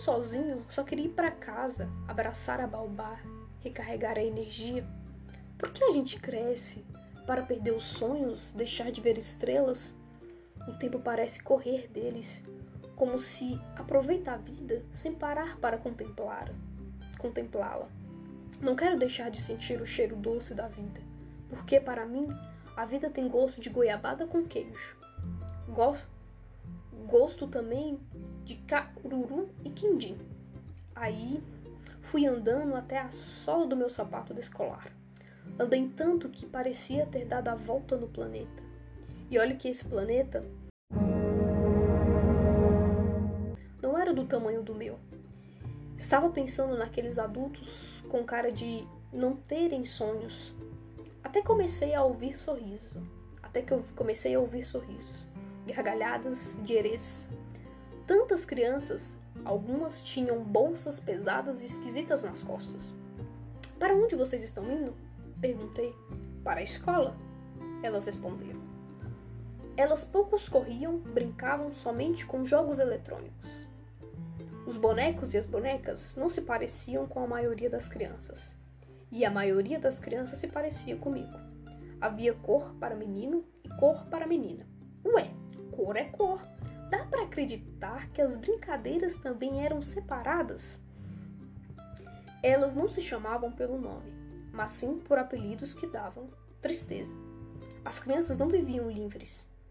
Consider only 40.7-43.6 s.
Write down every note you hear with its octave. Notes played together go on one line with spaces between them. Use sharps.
F#1 D#2 G#3 A#3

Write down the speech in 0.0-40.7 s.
sozinho, só queria ir para casa, abraçar a baobá, recarregar a energia. Por que a gente cresce para perder os sonhos, deixar de ver estrelas? O tempo parece correr deles, como se aproveita a vida sem parar para contemplá-la. Contemplá-la. Não quero deixar de sentir o cheiro doce da vida, porque para mim a vida tem gosto de goiabada com queijo. Gosto, gosto também de caruru e quindim. Aí fui andando até a sola do meu sapato de escolar. Andei tanto que parecia ter dado a volta no planeta. E olha que esse planeta